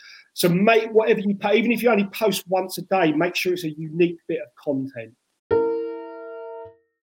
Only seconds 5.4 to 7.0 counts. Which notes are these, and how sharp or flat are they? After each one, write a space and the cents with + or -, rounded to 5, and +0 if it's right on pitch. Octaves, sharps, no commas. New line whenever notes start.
E4 +0 A#4 -25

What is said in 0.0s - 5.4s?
So make whatever you pay, even if you only post once a day, make sure it's a unique bit of content.